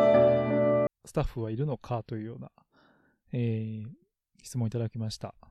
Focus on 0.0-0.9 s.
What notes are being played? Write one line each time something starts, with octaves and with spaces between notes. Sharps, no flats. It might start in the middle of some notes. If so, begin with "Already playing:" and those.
Already playing: B2 A3 D4 D5 E5
B2 D5
A3 D4